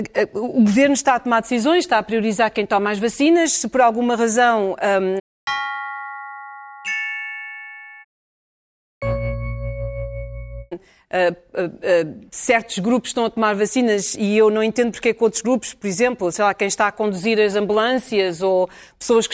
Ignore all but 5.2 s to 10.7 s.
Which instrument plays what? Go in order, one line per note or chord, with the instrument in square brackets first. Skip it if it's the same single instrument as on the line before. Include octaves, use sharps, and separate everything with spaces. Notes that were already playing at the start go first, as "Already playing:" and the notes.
[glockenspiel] G#5 C#6 F6 A#6 B6
A6 C#7 E7 F7
[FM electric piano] A1 A#2 C#5 C#7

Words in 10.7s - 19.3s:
a- a- certos grupos estão a tomar vacinas e eu não entendo porque é que outros grupos, por exemplo, sei lá, quem está a conduzir as ambulâncias ou pessoas que